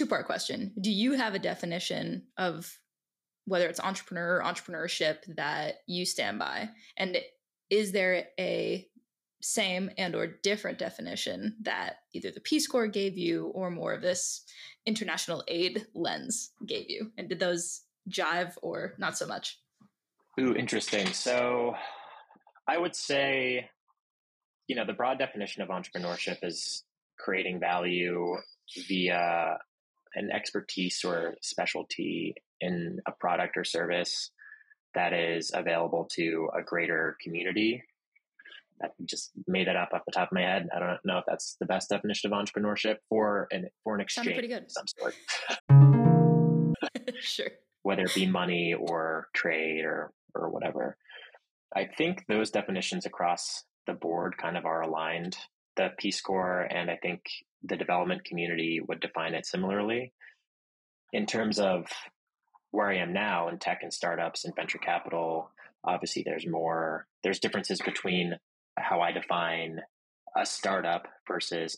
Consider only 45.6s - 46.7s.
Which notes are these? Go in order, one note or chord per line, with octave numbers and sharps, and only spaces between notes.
C#3
D4
A#3
E3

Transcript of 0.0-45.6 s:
part question. Do you have a definition of whether it's entrepreneur or entrepreneurship that you stand by and is there a same and or different definition that either the peace corps gave you or more of this international aid lens gave you and did those jive or not so much ooh interesting so i would say you know the broad definition of entrepreneurship is creating value via an expertise or specialty in a product or service that is available to a greater community. I just made that up off the top of my head. I don't know if that's the best definition of entrepreneurship for an for an exchange pretty good. of some sort.